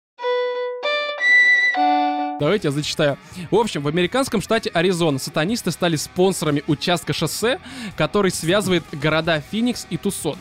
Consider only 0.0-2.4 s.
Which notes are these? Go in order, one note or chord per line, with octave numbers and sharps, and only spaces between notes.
B4
D5
B6
D4 F#5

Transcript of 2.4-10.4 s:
давайте я зачитаю. В общем, в американском штате Аризона сатанисты стали спонсорами участка шоссе, который связывает города Феникс и Тусон.